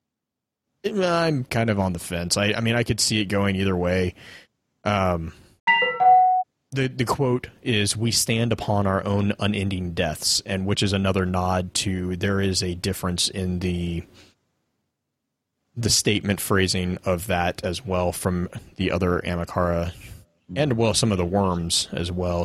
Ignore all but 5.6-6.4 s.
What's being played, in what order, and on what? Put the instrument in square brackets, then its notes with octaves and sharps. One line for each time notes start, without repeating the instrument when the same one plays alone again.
[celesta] A#5 B6 F7
B4
F#5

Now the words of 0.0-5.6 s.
I'm kind of on the fence. I, I mean, I could see it going either way. Um,